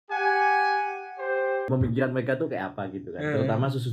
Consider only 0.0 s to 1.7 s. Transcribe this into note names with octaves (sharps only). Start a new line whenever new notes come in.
G4 F#5 G#5
G4 C5